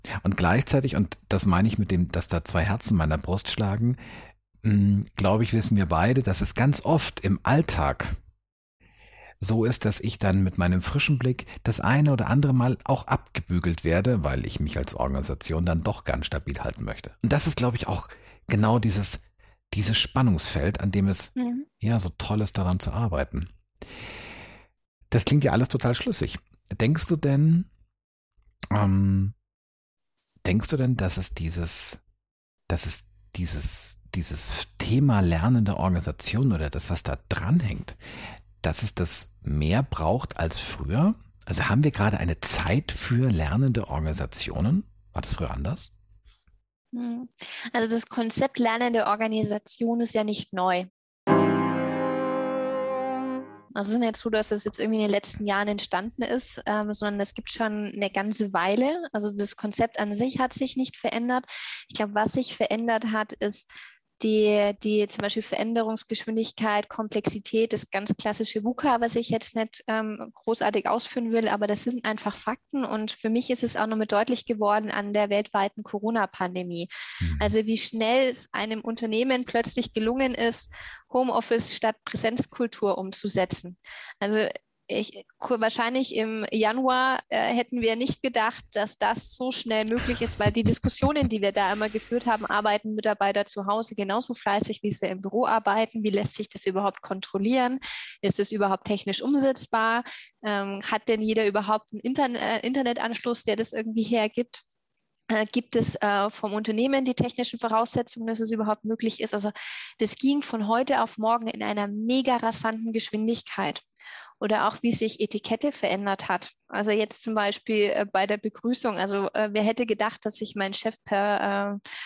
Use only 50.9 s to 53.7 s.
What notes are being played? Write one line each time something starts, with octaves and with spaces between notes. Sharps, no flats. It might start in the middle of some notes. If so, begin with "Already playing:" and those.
G#2 E3 G3 C4